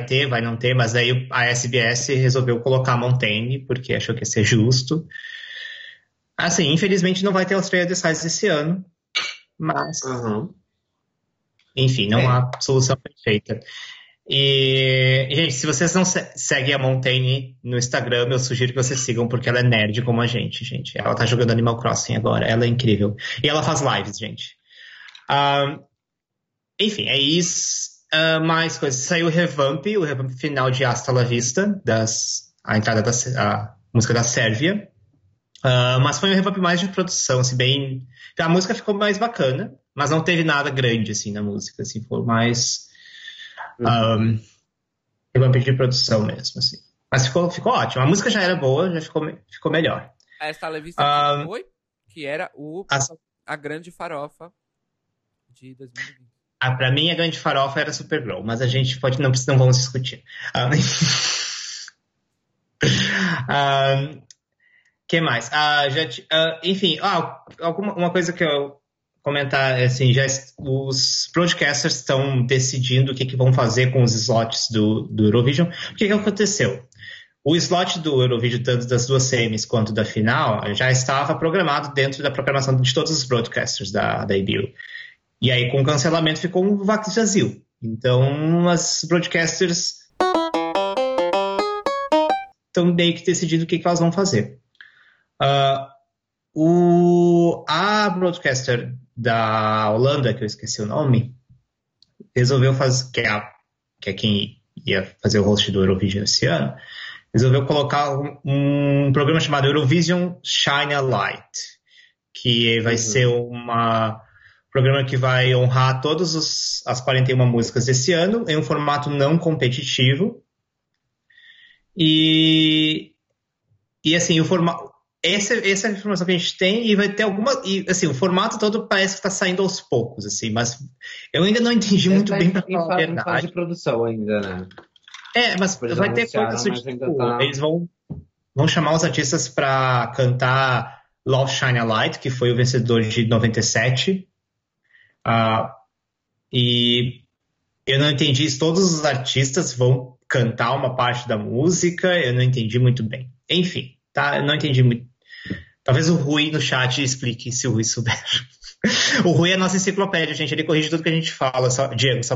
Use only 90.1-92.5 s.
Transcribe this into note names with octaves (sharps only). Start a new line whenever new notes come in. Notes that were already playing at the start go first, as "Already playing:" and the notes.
F#4
E4
E3
G3
C4
F3
G3
G#4
C#5
D#4
G5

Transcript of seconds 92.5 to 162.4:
estão meio que decidindo o que, que elas vão fazer. Uh, o, a broadcaster da Holanda, que eu esqueci o nome, resolveu fazer, que é, a, que é quem ia fazer o host do Eurovision esse ano, resolveu colocar um, um programa chamado Eurovision Shine a Light, que vai uhum. ser uma programa que vai honrar todas os, as 41 músicas desse ano em um formato não competitivo. E, e assim, o formato essa, essa é a informação que a gente tem e vai ter alguma. E, assim, o formato todo parece que está saindo aos poucos, assim, mas eu ainda não entendi muito bem para verdade. fase de produção ainda, né? É, mas Eles vai ter coisas tipo, tá... eles vão, vão chamar os artistas para cantar Love Shine a Light, que foi o vencedor de 97. Uh, ah, e eu não entendi se todos os artistas vão cantar uma parte da música, eu não entendi muito bem. Enfim, tá? Eu não entendi muito Talvez o Rui no chat explique se o Rui souber. o Rui é a nossa enciclopédia, gente. Ele corrige tudo que a gente fala. Só, Diego, só